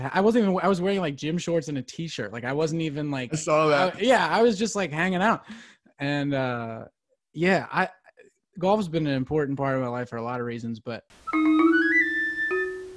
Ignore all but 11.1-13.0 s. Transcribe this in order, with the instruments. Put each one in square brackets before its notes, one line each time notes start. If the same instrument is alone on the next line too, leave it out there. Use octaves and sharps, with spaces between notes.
[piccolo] E6
[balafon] D#4 [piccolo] D#6
[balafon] D#4
E4
[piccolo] E6
F#6
G#6
B6
A6
[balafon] F#4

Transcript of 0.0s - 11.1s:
Ha- I wasn't even. I was wearing like gym shorts and a t-shirt. Like I wasn't even like. I saw that. Uh, yeah, I was just like hanging out, and uh, yeah, I golf has been an important part of my life for a lot of reasons, but